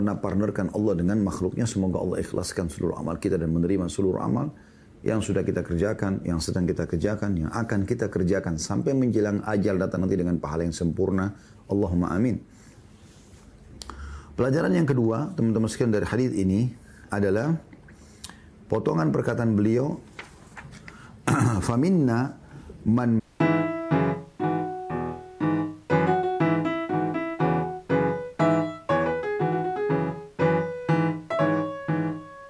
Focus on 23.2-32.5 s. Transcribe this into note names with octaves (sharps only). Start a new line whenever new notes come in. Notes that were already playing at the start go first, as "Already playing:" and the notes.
G#2 E3 E4
F#2 C#3 E3
G#2 E3 F#4
E2 B2
G#2 E3
F#2 E3 B4
F#4
F#4
G#2 E3 E4
E4
G#2 E3 F#4
E4
E2 C#3 E3 F#4
F#2 C#3 E3 B4
G#2 E3 E5
E2 E3 C#5
B4
G#4
G#2 E3 F#4
F#4
F#4
G#4
F#2 C#3 E3
F#2 E3 B4
G#2 E3
E5
G#2 E3 C#5
G#2 E3